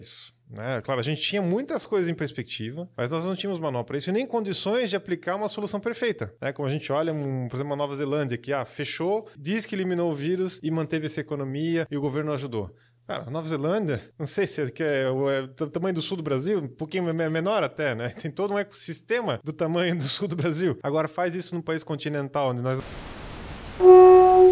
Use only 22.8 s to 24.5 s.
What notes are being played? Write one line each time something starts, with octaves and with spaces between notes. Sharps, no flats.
F#4